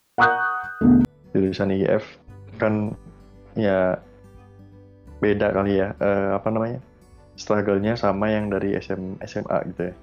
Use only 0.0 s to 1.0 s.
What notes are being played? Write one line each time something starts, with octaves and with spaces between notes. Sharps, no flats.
F#5 A#5 C#6 D#6 F#6 G6
B1 E2 D3 A3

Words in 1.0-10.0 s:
jurusan IF kan ya beda kali ya eh, apa namanya struggle-nya sama yang dari SM, SMA gitu ya.